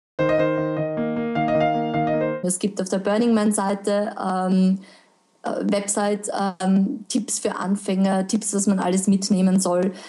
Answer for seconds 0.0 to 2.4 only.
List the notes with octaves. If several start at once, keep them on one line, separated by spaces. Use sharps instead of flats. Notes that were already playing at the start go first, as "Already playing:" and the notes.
D#3 C5
D#5
D#3 C5
D#3
D#3 D#5
A#3
A#3
D#3 F5
D#5
D#3
F5
A#3
D#3 F5
D#5
A#3
C5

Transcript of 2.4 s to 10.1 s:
Es gibt auf der Burning Man Seite ähm, äh, Website ähm, Tipps für Anfänger, Tipps, was man alles mitnehmen soll.